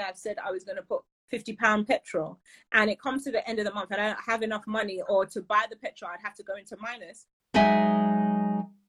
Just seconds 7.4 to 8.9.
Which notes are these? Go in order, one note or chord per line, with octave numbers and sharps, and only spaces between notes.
F#3 G#3 D#4 D#5 E5 G#5